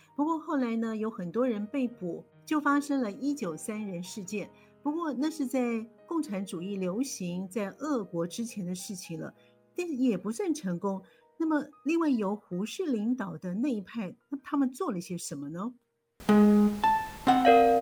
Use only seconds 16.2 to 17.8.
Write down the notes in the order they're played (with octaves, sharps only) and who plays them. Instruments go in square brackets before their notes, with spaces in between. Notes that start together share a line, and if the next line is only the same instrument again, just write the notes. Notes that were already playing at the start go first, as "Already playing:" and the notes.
[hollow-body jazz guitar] G#3
A5
C4 F#5
[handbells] A#4 D5 F5